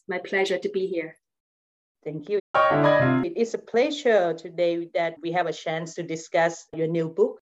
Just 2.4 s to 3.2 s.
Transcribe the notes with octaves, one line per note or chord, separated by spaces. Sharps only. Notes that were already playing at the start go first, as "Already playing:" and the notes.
C#5 D#5 G5 F6
D3 E4
D5 D#5 B5 G#6
C3 F4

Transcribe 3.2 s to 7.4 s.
It is a pleasure today that we have a chance to discuss your new book